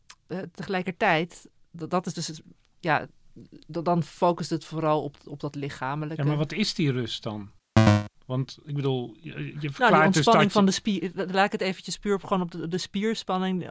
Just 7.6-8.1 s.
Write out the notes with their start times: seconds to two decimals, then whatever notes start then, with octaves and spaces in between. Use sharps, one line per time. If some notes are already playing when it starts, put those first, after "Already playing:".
7.77 A2
7.87 G#2